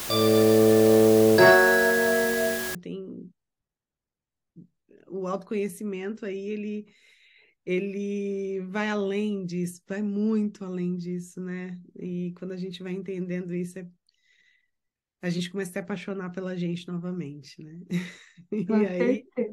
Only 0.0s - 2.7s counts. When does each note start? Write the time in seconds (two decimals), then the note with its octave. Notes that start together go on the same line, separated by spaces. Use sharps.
0.10 A2 D5
1.38 F#3 A#3 F#4 E5 G#6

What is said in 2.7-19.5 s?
Tem o autoconhecimento aí, ele, ele vai além disso, vai muito além disso, né? E quando a gente vai entendendo isso, é, a gente começa a se apaixonar pela gente novamente, né? E aí